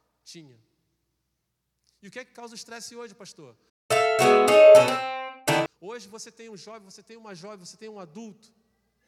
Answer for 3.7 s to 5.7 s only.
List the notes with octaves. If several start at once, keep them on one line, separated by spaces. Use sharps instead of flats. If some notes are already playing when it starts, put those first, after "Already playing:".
A4 E5 F5
G#3 B3 F#4 E5
D#4 G#4 A4 C#5
B2 C#4 A4
C4
D3 D#3 D4 E4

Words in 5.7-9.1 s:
Hoje você tem um jovem, você tem uma jovem, você tem um adulto